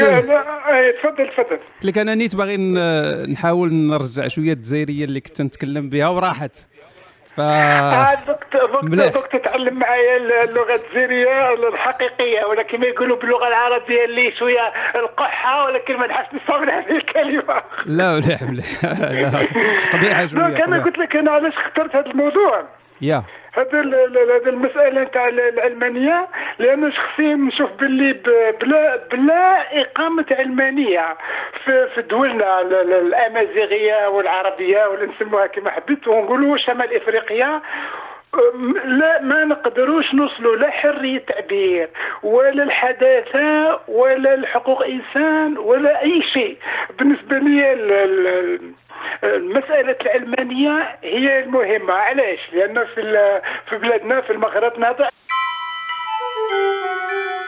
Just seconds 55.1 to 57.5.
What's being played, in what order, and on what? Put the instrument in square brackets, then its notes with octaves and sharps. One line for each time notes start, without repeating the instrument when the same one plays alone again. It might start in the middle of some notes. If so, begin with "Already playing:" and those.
[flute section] C6 [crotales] E6 B6 D7
[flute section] B5
[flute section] B5 [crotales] E6 B6 F#7
[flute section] A5
B4
A4
[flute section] G4 [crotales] F#6 C7 G7
[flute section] F#4
F#4
[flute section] G4 [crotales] F#6 A6 D7
[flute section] F#4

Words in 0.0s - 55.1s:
إيه، تفضل تفضل. قلت لك أنا نيت باغي نحاول نرجع شوية الجزائرية اللي كنت نتكلم بها وراحت. ف دوك دوك تتعلم معايا اللغة الجزائرية الحقيقية ولا كما يقولوا باللغة العربية اللي شوية القحة ولكن ما نحس نصور هذه الكلمة. لا مليح مليح. لا قبيحه شوية أنا قلت لك أنا علاش اخترت هذا الموضوع. يا. هذا المسألة نتاع العلمانيه لأن شخصيا نشوف باللي بلا بلا إقامة علمانية في, في دولنا الأمازيغية والعربية ولا نسموها كما حبيت ونقولوا شمال إفريقيا. لا ما نقدروش نوصلوا لا حرية تعبير ولا الحداثة ولا الحقوق إنسان ولا أي شيء بالنسبة لي مسألة العلمانية هي المهمة علاش؟ لأن في في بلادنا في المغرب نهضر